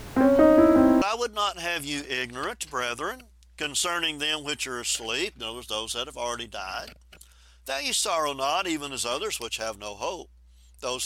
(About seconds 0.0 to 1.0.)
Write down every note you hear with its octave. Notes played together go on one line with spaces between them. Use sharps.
C4
C#4
D#4
E4
C4